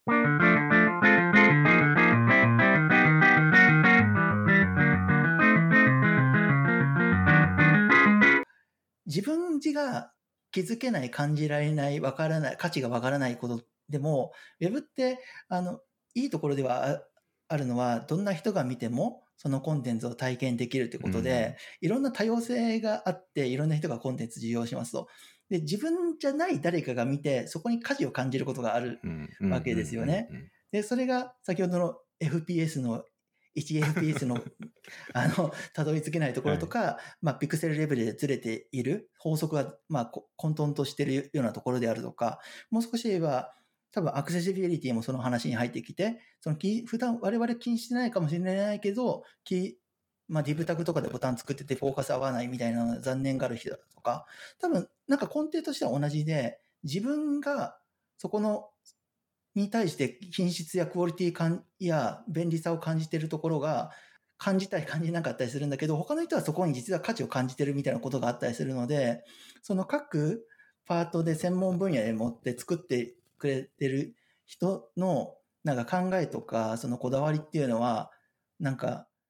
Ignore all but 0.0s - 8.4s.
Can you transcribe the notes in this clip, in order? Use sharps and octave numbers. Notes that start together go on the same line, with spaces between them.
A#3 D4
D3
F3 A3 D4
D3
F3 A3 D4
F3
G#3 C4 F4 A4
F3
G#3 C4 F4 A4
D3
F3 A#3 D#4 G#4
D3
F3 A#3 D#4 G#4
A#2
G3 C4 E4
A#2
G3 C4 E4
D#3
F#3 B3 D#4 G4
D#3
F#3 B3 D#4 G4
D#3
F#3 A#3 C#4 F#4
D#3
F#3 A#3 C#4 F#4
G#2
E3 G3
G#2
E3 G3
F#2
D3 F#3 A#3
F#2
D3 F#3 A#3
E3
A3 C4 D#4
E3
A3 C4 D#4
C3
E3 G#3
C3
E3 G#3
C#3
F3 A#3
C#3
F3 A#3
F#2
D#3 F#3 B3 D4
F#2
D#3 F#3 B3 D4
G#3
C#4 F4 G#4 B4
G#3
C#4 F4 G#4 B4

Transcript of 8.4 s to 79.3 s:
自分自が気づけない、感じられない、わからない、価値がわからないことでも、ウェブって、あの、いいところではあるのは、どんな人が見ても、そのコンテンツを体験できるということで、うん、いろんな多様性があって、いろんな人がコンテンツ利用しますと。で、自分じゃない誰かが見て、そこに価値を感じることがあるわけですよね。で、それが先ほどの FPS の 1fps の、あの、たどり着けないところとか、はい、まあ、ピクセルレベルでずれている法則が、まあ、混沌としているようなところであるとか、もう少し言えば、多分アクセシビリティもその話に入ってきて、その普段我々気にしてないかもしれないけど、まあ、ディブタグとかでボタン作っててフォーカス合わないみたいな残念がある人だとか、多分、なんか根底としては同じで、自分がそこのに対して品質やクオリティ感や便利さを感じているところが、感じたり感じなかったりするんだけど、他の人はそこに実は価値を感じてるみたいなことがあったりするので、その各パートで専門分野で持って作ってくれてる人のなんか考えとか、そのこだわりっていうのは、なんか、